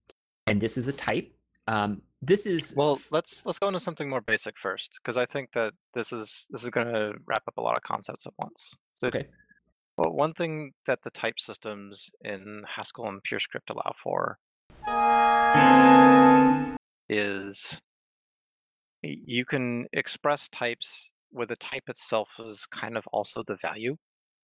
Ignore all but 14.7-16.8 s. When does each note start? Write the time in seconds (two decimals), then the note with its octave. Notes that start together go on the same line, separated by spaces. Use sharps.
14.86 A#3 D#5 G#5
15.54 D3 B3 C4 A#4 B4 A5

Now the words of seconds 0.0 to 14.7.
and this is a type. Um, this is Well, let's let's go into something more basic first, because I think that this is this is going to wrap up a lot of concepts at once. So, okay. well, one thing that the type systems in Haskell and PureScript allow for